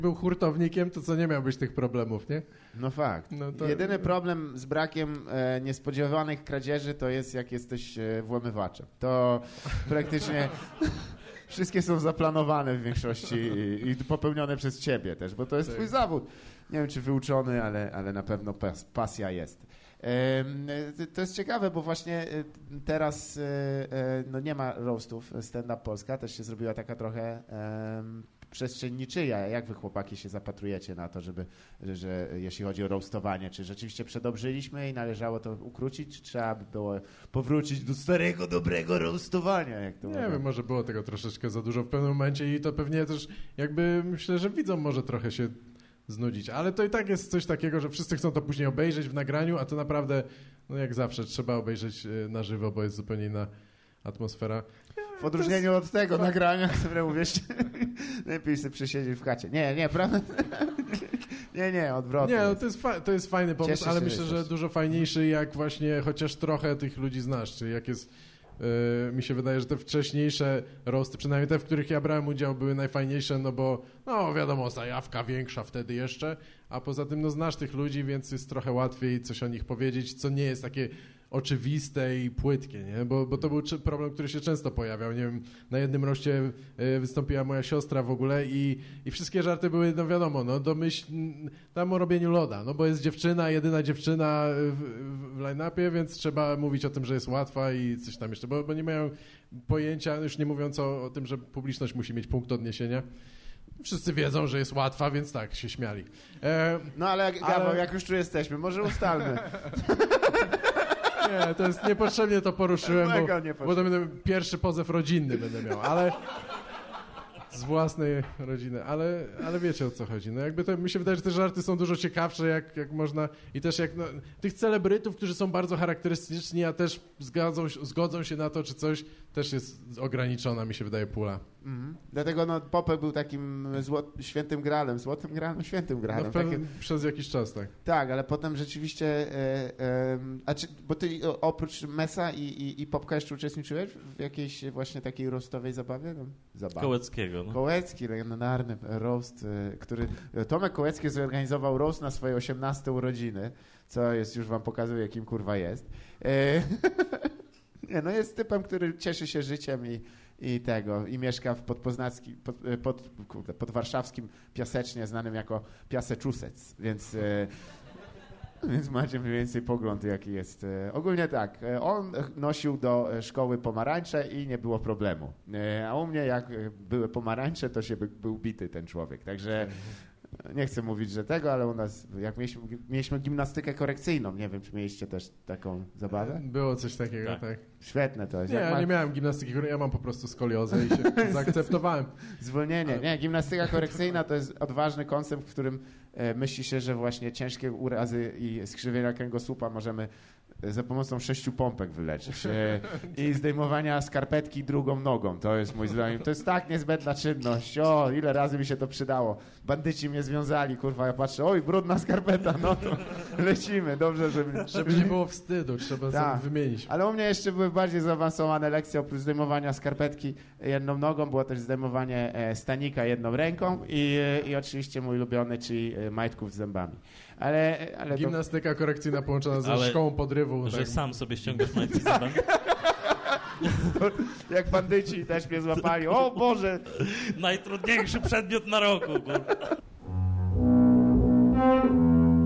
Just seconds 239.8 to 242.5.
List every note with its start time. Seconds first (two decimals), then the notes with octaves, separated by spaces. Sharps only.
240.01 F#2
240.53 B1
241.18 B1
241.56 C4
241.88 E2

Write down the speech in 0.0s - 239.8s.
był hurtownikiem, to co nie miałbyś tych problemów, nie? No fakt. No to- Jedyny problem z brakiem e, niespodziewanych kradzieży to jest, jak jesteś e, włamywaczem. To praktycznie wszystkie są zaplanowane w większości i, i popełnione przez ciebie też, bo to jest Tak. twój zawód. Nie wiem, czy wyuczony, ale, ale na pewno pas, pasja jest. E, To jest ciekawe, bo właśnie e, teraz e, no nie ma roastów. Stand Up Polska też się zrobiła taka trochę przestrzeń niczyja. Jak wy chłopaki się zapatrujecie na to, żeby, że, że jeśli chodzi o roastowanie, czy rzeczywiście przedobrzyliśmy i należało to ukrócić, czy trzeba by było powrócić do starego, dobrego roastowania? Jak to Nie wiem, może było tego troszeczkę za dużo w pewnym momencie i to pewnie też jakby myślę, że widzom może trochę się znudzić. Ale to i tak jest coś takiego, że wszyscy chcą to później obejrzeć w nagraniu, a to naprawdę, no jak zawsze, trzeba obejrzeć e, na żywo, bo jest zupełnie inna atmosfera. W odróżnieniu od tego nagrania, które mówisz, lepiej sobie przesiedzieć w chacie. Nie, nie, prawda? Nie, nie, odwrotnie. Nie, no to jest, to jest fajny pomysł, Cieszę ale myślę, że dużo fajniejszy, jak właśnie chociaż trochę tych ludzi znasz, czyli jak jest... Yy, mi się wydaje, że te wcześniejsze roasty, przynajmniej te, w których ja brałem udział, były najfajniejsze, no bo, no wiadomo, zajawka większa wtedy jeszcze, a poza tym, no znasz tych ludzi, więc jest trochę łatwiej coś o nich powiedzieć, co nie jest takie oczywiste i płytkie, nie? Bo, bo to był problem, który się często pojawiał, nie wiem, na jednym roście y, wystąpiła moja siostra w ogóle i, i wszystkie żarty były, no wiadomo, no domyśl, tam o robieniu loda, no bo jest dziewczyna, jedyna dziewczyna w, w, line-upie, więc trzeba mówić o tym, że jest łatwa i coś tam jeszcze, bo, bo nie mają pojęcia, już nie mówiąc o, o tym, że publiczność musi mieć punkt odniesienia. Wszyscy wiedzą, że jest łatwa, więc tak, się śmiali. E, No ale, Ale- Gaweł, jak już tu jesteśmy, może ustalmy. Nie, to jest niepotrzebnie to poruszyłem, bo, bo to będę pierwszy pozew rodzinny będę miał, ale z własnej rodziny, ale, ale wiecie o co chodzi. No jakby to, mi się wydaje, że te żarty są dużo ciekawsze, jak, jak można i też jak no, tych celebrytów, którzy są bardzo charakterystyczni, a też zgadzą, zgodzą się na to, czy coś, też jest ograniczona, mi się wydaje, pula. Mhm. Dlatego no, Popek był takim zło, świętym gralem, złotym gralem, świętym No, gralem. w pewnym, Takie, przez jakiś czas, tak. tak, ale potem rzeczywiście, e, e, a czy, bo ty oprócz Mesa i, i, i Popka jeszcze uczestniczyłeś w jakiejś właśnie takiej roastowej zabawie? No, zabawie. Kołeckiego. No. Kołecki, legendarny roast, e, który... Tomek Kołecki zorganizował roast na swoje 18 urodziny, co jest, już wam pokazuje, kim kurwa jest. Nie, no jest typem, który cieszy się życiem i, i tego, i mieszka w podpoznackim, pod, pod, kurde, podwarszawskim Piasecznie, znanym jako Piaseczusec, więc... Więc macie mniej więcej pogląd, jaki jest. E, Ogólnie tak, e, on nosił do e, szkoły pomarańcze i nie było problemu. A u mnie, jak były pomarańcze, to się by, był bity ten człowiek. Także nie chcę mówić, że tego, ale u nas, jak mieliśmy, mieliśmy gimnastykę korekcyjną, nie wiem, czy mieliście też taką zabawę? Było coś takiego, tak. Tak. Świetne to jest. Nie, ma- nie miałem gimnastyki, ja mam po prostu skoliozę i się zaakceptowałem. Zwolnienie. Nie, gimnastyka korekcyjna to jest odważny koncept, w którym e, myśli się, że właśnie ciężkie urazy i skrzywienia kręgosłupa możemy e, za pomocą sześciu pompek wyleczyć. E, I zdejmowania skarpetki drugą nogą. To jest mój zdaniem. To jest tak niezbędna czynność. O, ile razy mi się to przydało. Bandyci mnie związali, kurwa, ja patrzę, oj, brudna skarpeta, no to lecimy. Dobrze, żeby... Żeby nie było wstydu, trzeba Tak. sobie wymienić. Ale u mnie jeszcze były bardziej zaawansowane lekcje, oprócz zdejmowania skarpetki jedną nogą, było też zdejmowanie e, stanika jedną ręką i, i oczywiście mój ulubiony, czyli e, majtków z zębami. Ale, ale to, Gimnastyka korekcyjna połączona ze Ale- szkołą podrywu. Że tak. sam sobie ściągasz majtki z zębami? jak bandyci też mnie złapali, o Boże, Najtrudniejszy przedmiot na roku. kurwa.